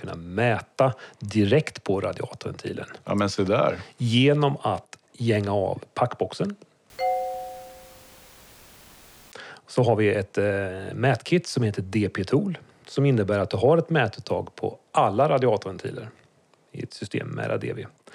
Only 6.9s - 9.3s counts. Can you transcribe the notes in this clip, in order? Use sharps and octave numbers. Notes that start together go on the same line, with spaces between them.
C5 F#5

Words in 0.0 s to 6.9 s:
kunna mäta direkt på radiatorventilen. Ja, men se där. Genom att gänga av packboxen